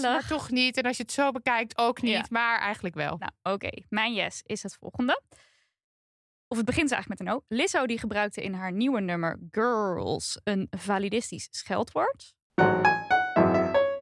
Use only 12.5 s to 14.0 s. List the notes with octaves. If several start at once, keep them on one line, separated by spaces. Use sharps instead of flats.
A1 G#2 F#3 F#5
G#5
F#5
G#1 F#2 E3 E5
E5
C#5